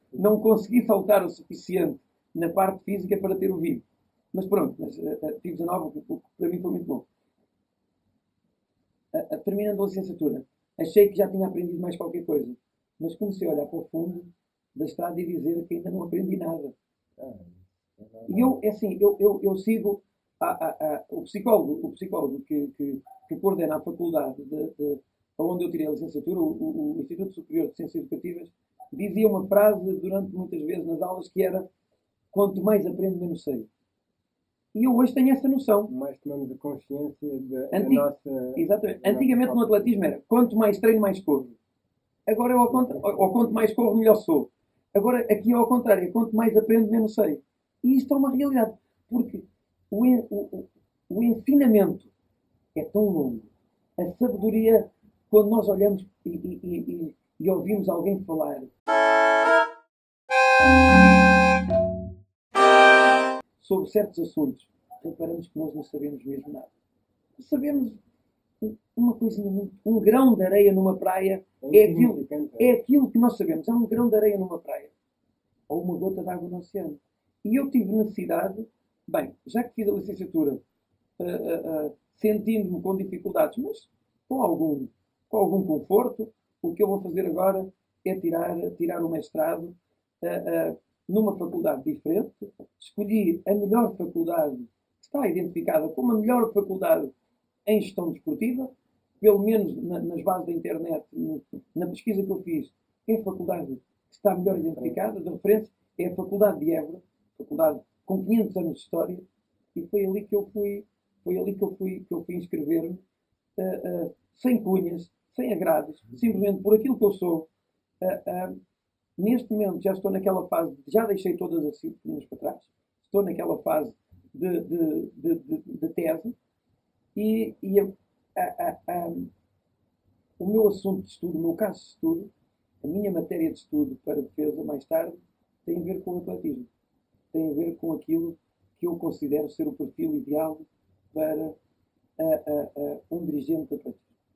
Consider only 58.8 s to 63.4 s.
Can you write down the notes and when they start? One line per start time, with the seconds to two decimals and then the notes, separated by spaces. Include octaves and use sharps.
58.88 C#4 E4 A4
59.44 E4 A#4
60.30 C5 G5 G#5
60.60 D#2 C4
60.89 F#3 A3 C#4
61.68 G2 E5
62.56 B3 C4 E4 G4 A#4 D#5 G5 D6